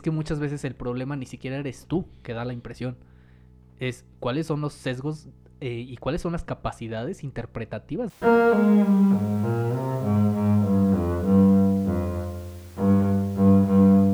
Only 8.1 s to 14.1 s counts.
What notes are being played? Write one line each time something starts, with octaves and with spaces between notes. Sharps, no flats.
A#3
G#3
G3
G#2
A#2
C3
G#2
G#2
G2
F2
G2
F2
G2
G2
G2